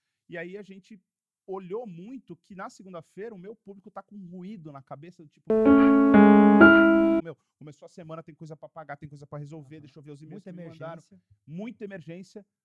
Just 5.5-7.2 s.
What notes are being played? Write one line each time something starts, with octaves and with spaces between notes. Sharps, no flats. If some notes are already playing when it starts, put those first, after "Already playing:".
Already playing: A3
C#4
G#3
E4 F6